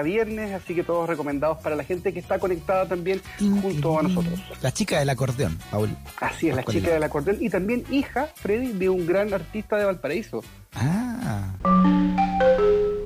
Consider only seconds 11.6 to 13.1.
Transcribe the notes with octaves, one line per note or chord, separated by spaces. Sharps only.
F#3
D4
G5
C5
G#4